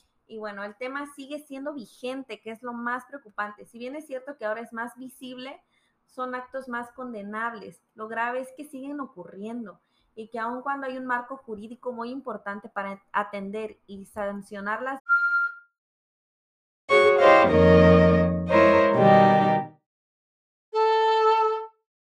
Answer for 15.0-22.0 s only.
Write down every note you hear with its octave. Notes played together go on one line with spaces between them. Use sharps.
F6
F#4 G#4 C#5 C#6
E4 G4 C5 C#5 D#5 F5
F2 D#3 A#3 A#4 C#5 D#5
G#3 E4 A#4 C5 C#5 D#5
B2 D#3 G3 D#4 G4
A4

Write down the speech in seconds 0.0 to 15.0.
Y bueno, el tema sigue siendo vigente, que es lo más preocupante. Si bien es cierto que ahora es más visible, son actos más condenables. Lo grave es que siguen ocurriendo y que aun cuando hay un marco jurídico muy importante para atender y sancionar las